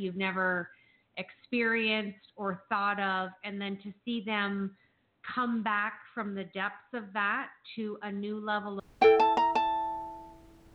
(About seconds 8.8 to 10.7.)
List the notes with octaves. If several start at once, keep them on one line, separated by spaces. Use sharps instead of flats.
E4 A4 G5
A5
A#5
A5